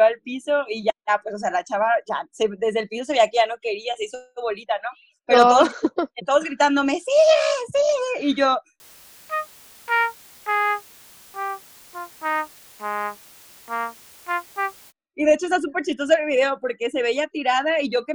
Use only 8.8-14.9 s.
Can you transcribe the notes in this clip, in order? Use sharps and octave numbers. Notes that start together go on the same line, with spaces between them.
D#5
A#4
G#4
G4
F4
D#4
G#3
A#3
F4
G4